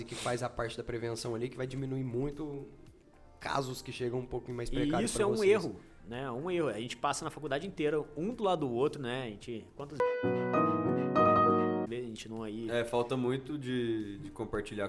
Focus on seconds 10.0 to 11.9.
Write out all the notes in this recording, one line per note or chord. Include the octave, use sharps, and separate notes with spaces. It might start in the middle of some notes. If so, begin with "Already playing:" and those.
Already playing: B4 B5
B2 F#3 B3
G#2 E3 A#3 D#5 D#6
C#3 F#3 B3
G#2 F#3 A#3 D#5 D#6
D#5 D#6
D#5 D#6
G#2 F#3 A#3